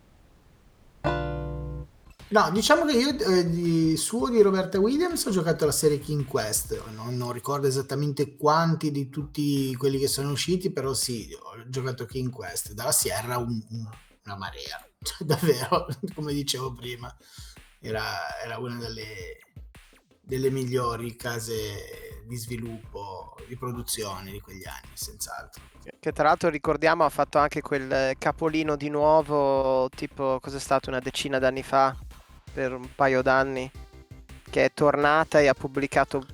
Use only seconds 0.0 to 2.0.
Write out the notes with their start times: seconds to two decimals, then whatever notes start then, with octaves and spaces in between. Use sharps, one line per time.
1.04 B1 D3 D4 F4 B4